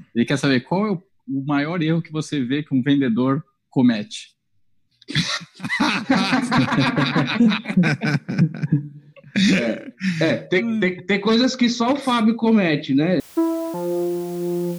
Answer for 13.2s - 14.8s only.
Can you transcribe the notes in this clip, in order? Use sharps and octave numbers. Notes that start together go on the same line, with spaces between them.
E4
F3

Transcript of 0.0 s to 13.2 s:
Ele quer saber qual é o o maior erro que você vê que um vendedor comete? É, é tem, tem, tem, coisas que só o Fábio comete, né?